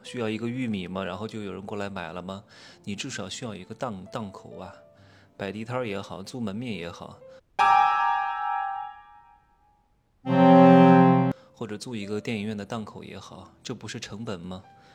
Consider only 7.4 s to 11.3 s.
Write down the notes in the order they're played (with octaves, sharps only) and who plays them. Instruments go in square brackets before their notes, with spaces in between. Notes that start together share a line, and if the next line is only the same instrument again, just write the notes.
[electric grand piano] G5 G#5 A#5 D6 E6
[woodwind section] C3 F3 F#3 C4